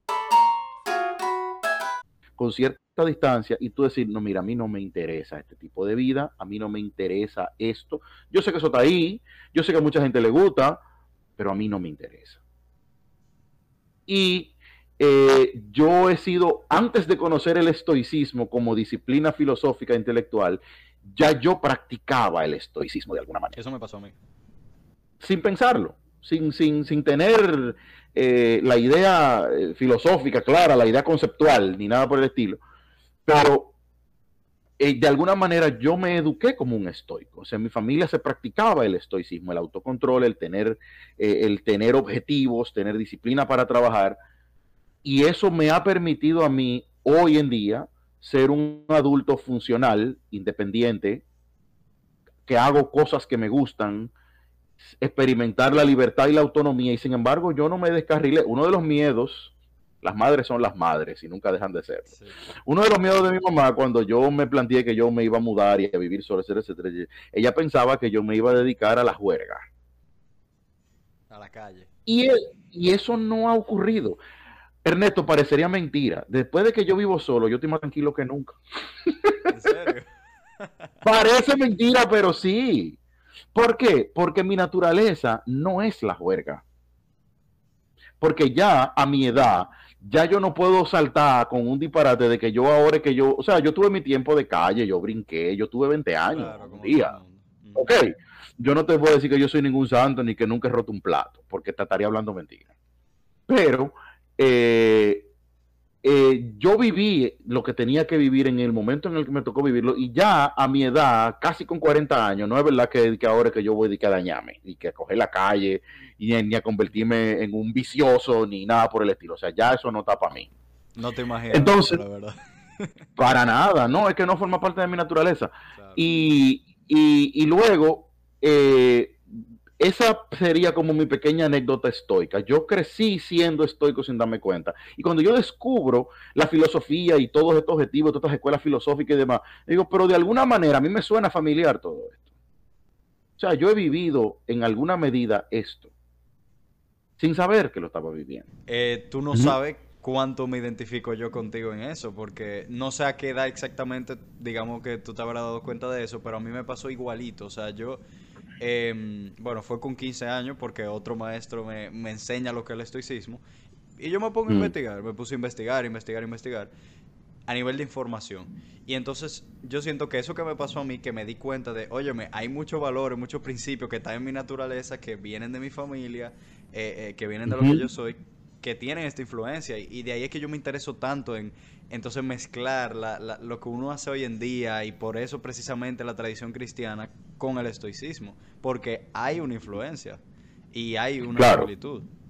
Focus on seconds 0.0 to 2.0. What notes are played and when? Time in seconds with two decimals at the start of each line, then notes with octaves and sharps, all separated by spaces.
0.09 A4 D5 B5 C#6
0.31 C5 A#5 C6 C#6
0.86 F4 F#4 G#4
1.19 F#4 B5
1.63 E5 G5 G#5
1.80 B4 G5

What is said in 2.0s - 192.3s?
con cierta distancia y tú decir, no, mira, a mí no me interesa este tipo de vida, a mí no me interesa esto. Yo sé que eso está ahí, yo sé que a mucha gente le gusta, pero a mí no me interesa. Y eh, yo he sido, antes de conocer el estoicismo como disciplina filosófica e intelectual, ya yo practicaba el estoicismo de alguna manera. Eso me pasó a mí. Sin pensarlo, sin, sin, sin tener eh, la idea eh, filosófica clara, la idea conceptual, ni nada por el estilo pero eh, de alguna manera yo me eduqué como un estoico. O sea, en mi familia se practicaba el estoicismo, el autocontrol, el tener, eh, el tener objetivos, tener disciplina para trabajar. Y eso me ha permitido a mí hoy en día ser un adulto funcional, independiente, que hago cosas que me gustan, experimentar la libertad y la autonomía. Y sin embargo, yo no me descarrilé. Uno de los miedos las madres son las madres y nunca dejan de ser. Uno de los miedos de mi mamá cuando yo me planteé que yo me iba a mudar y a vivir solo, etcétera, etcétera, ella pensaba que yo me iba a dedicar a la juerga. A la calle. Y, y eso no ha ocurrido. Ernesto, parecería mentira. Después de que yo vivo solo, yo estoy más tranquilo que nunca. ¿En serio? Parece mentira, pero sí. ¿Por qué? Porque mi naturaleza no es la juerga porque ya a mi edad, ya yo no puedo saltar con un disparate de que yo ahora que yo, o sea, yo tuve mi tiempo de calle, yo brinqué, yo tuve 20 años, un día. Ok, yo no te puedo decir que yo soy ningún santo ni que nunca he roto un plato, porque te estaría hablando mentira. Pero eh, eh, yo viví lo que tenía que vivir en el momento en el que me tocó vivirlo y ya a mi edad, casi con 40 años, no es verdad que, ahora que yo voy a dañarme y que a coger la calle y ni a convertirme en un vicioso ni nada por el estilo. O sea, ya eso no está para mí. No te imaginas. Entonces, la verdad. Para nada, no, es que no forma parte de mi naturaleza. Y, y, y, luego, eh, esa sería como mi pequeña anécdota estoica. Yo crecí siendo estoico sin darme cuenta. Y cuando yo descubro la filosofía y todos estos objetivos, todas estas escuelas filosóficas y demás, digo, pero de alguna manera a mí me suena familiar todo esto. O sea, yo he vivido en alguna medida esto, sin saber que lo estaba viviendo. Eh, tú no sabes cuánto me identifico yo contigo en eso, porque no sé a qué edad exactamente, digamos que tú te habrás dado cuenta de eso, pero a mí me pasó igualito. O sea, yo Em, bueno, fue con 15 años porque otro maestro me, enseña lo que es el estoicismo. Y yo me pongo a mm. investigar, me puse a investigar, investigar, investigar a nivel de información. Y entonces yo siento que eso que me pasó a mí, que me di cuenta de, óyeme, hay muchos valores, muchos principios que están en mi naturaleza, que vienen de mi familia, eh, eh, que vienen de lo que yo soy, que tienen esta influencia y de ahí es que yo me intereso tanto en entonces mezclar lo que uno hace hoy en día y por eso precisamente la tradición cristiana con el estoicismo, porque hay una influencia y hay una claro.